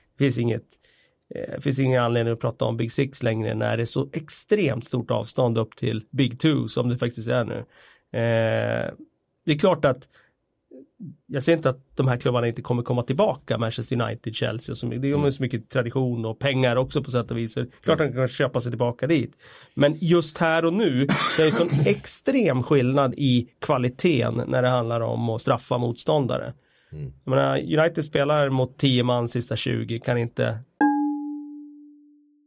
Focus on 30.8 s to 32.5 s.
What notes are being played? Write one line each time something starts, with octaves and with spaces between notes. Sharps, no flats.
D4